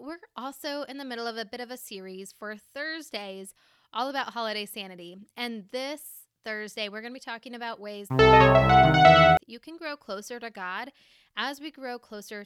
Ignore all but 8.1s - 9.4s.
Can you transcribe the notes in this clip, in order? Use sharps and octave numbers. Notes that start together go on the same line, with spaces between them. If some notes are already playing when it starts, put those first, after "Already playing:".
Already playing: C3
C2 A4
D#5
C3 C#5
E5
C2
F#5
D#3 F#5
F#5
E2 E5
F#5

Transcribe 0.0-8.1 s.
we're also in the middle of a bit of a series for Thursdays all about holiday sanity. And this Thursday, we're going to be talking about ways